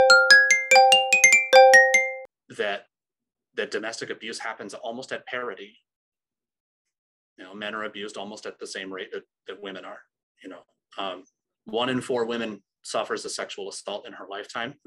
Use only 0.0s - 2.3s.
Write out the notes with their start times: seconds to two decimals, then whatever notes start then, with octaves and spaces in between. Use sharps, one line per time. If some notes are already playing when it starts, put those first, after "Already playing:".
Already playing: C5 G5
0.10 F6
0.31 G#6
0.51 C7
0.71 C5 G5 D7
0.92 F7
1.13 D#7
1.24 C7
1.33 D7
1.53 C5 G5
1.74 A#6
1.94 C7